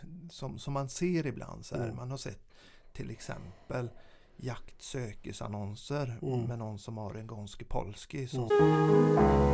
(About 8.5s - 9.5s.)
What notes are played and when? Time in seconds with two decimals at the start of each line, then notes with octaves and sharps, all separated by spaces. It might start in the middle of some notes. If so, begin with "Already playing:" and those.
Already playing: G#4
8.59 D#3
8.88 G#3 B3
9.17 C#2 B4